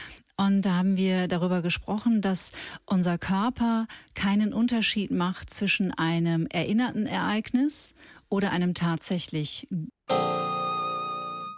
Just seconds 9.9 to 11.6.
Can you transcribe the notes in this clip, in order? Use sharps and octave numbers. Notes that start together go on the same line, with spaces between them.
A#1 D3 C4 D#6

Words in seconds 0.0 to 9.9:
Und da haben wir darüber gesprochen, dass unser Körper keinen Unterschied macht zwischen einem erinnerten Ereignis oder einem tatsächlich